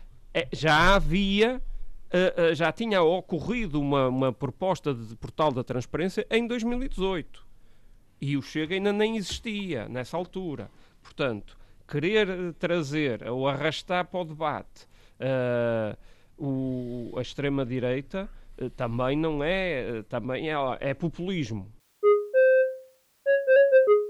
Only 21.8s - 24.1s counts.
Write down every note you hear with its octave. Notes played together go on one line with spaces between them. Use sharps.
G#4
C5
C#5
C5
C#5
C5
G#4